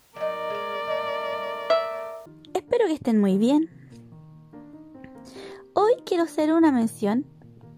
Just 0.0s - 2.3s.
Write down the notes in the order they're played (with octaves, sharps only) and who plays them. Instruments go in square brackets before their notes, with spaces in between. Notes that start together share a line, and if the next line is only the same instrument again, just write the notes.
[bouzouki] F#3 D#4 [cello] A#4 D5
[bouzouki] G#3 F5
A3 D#4
[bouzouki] A3 [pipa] E5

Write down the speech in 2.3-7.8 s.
espero que estén muy bien. Hoy quiero hacer una mención